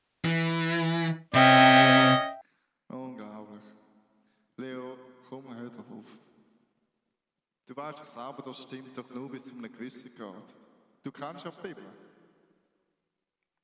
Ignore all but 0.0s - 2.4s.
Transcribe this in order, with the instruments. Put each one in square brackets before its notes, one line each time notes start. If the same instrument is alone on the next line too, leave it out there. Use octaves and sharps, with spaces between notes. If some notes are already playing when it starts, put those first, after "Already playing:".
[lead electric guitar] E3
[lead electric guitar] C3 [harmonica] C#4 D#5 [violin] E5 G5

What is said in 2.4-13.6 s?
Unglaublich. Leo, komm, hör doch auf. Du weißt doch selber, das stimmt doch nur bis zu einem gewissen Grad. Du kennst ja die Bibel.